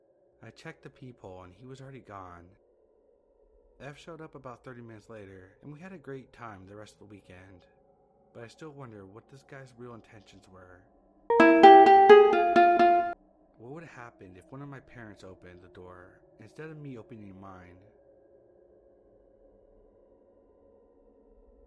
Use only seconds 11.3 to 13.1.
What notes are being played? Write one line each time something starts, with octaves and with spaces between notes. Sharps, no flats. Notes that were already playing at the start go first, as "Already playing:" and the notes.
Already playing: A#4
E4
G4
G4
G#4
F4
F4
F4